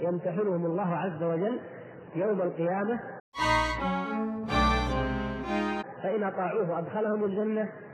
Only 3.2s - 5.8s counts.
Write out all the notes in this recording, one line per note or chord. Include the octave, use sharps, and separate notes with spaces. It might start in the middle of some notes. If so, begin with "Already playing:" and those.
A#1 D#4 A#5 B5 C#6 C7
F#3 C#4
A3
B1 D3 A3 D4 G5 D6
C3 G#3 C4
G#3 D#4 F4 G5